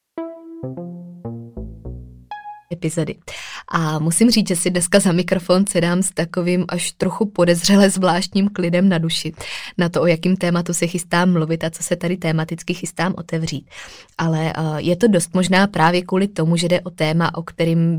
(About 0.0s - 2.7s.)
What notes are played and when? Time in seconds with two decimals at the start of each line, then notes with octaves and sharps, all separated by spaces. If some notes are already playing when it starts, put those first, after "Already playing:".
0.18 E4
0.63 C3
0.77 F3
1.25 A#2
1.57 A1
1.85 B1
2.31 G#5